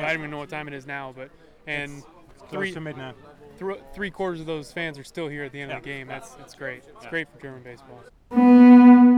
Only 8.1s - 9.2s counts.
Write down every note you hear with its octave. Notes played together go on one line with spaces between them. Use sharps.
B3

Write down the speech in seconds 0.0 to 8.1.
I don't even know what time it is now, but and Close three to midnight. Thr- three quarters of those fans are still here at the end of the Yeah. game. That's it's great. It's Yeah. great for German baseball.